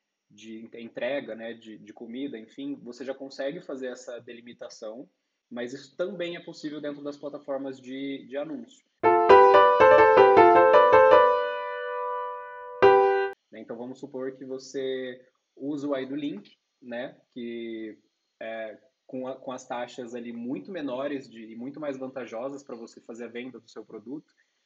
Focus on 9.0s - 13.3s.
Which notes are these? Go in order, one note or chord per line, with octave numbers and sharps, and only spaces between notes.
F4 A4
G4 B4
B4 D5
A4 C5
D5
A4 C5
G4 B4
F4 A4
A4 C5
B4 D5
A4 C5
B4 D5
G4 B4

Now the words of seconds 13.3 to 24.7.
Né? Então, vamos supor que você usa o ID Link, né? que é, com, a, com as taxas ali muito menores de, e muito mais vantajosas para você fazer a venda do seu produto,